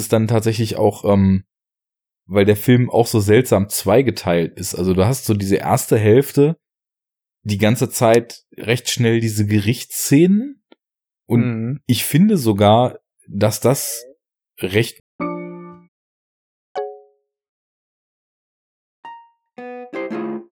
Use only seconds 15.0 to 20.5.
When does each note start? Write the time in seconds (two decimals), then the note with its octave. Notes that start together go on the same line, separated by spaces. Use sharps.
15.20 F3 D4 D6 C#7
16.76 G#4 C#5 F#5
19.05 A#5
19.58 B3
19.94 E4 G4 C5
20.10 A3 E4 F4 G#4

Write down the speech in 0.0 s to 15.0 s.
es dann tatsächlich auch, ähm, weil der Film auch so seltsam zweigeteilt ist. Also du hast so diese erste Hälfte, die ganze Zeit recht schnell diese Gerichtsszenen. Und mhm. ich finde sogar, dass das recht